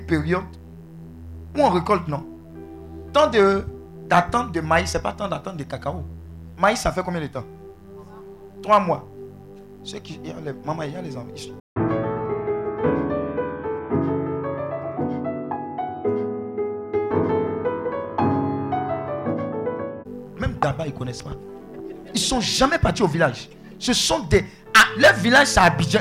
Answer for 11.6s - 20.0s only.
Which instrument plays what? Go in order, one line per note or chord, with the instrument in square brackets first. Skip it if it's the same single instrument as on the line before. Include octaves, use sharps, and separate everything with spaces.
[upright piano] B1 A2 E3 A3 E4 A4
C#5
A4
A4
G#4
G#4
G#4
A4
E2 D3 G#3 C#4 B4
D5
B4
A4
F#2 C#3 E3 G#4
A4
A4
C#5
D5
E5
E5
F#2 D3 F#3 B3 F#5
E5
G#5
F#5
A2 G#3 B3 E4 G#4
G#4
G#4
G#1 F#2 E3 G#3 B3 A4
A4
A4
B4
B4
C#5
G#1 F#2 C#3 G#3 G#5
F#5
E5
D5
A2 E3 B3 D4 C#5
C#5
A4
B4
C#5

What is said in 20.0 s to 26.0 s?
Même d'abord, ils ne connaissent pas. Ils ne sont jamais partis au village. Ce sont des. Ah, leur village, c'est Abidjan.